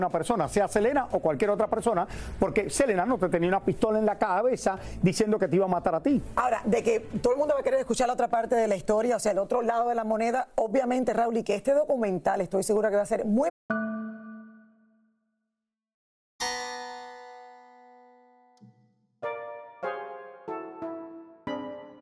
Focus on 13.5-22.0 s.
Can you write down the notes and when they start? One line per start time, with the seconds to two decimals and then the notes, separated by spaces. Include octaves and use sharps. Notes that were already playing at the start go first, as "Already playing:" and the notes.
13.70 A3 E5 D6 F#6
16.40 B3 A5 A#5 C6 D6
19.22 A#4 D5 F5
19.83 G4 G#4 C5 C#5 F5
20.48 E4 F#4 A4
20.82 E4
21.47 C4 D4 G#4 B5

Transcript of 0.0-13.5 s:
una persona, sea Selena o cualquier otra persona, porque Selena no te tenía una pistola en la cabeza diciendo que te iba a matar a ti. Ahora, de que todo el mundo va a querer escuchar la otra parte de la historia, o sea, el otro lado de la moneda, obviamente, Raúl, y que este documental estoy segura que va a ser muy,